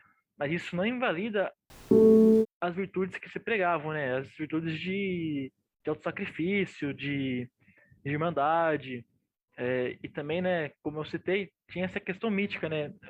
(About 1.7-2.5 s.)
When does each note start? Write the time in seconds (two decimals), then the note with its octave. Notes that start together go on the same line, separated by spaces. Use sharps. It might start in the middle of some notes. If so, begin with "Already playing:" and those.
1.91 A3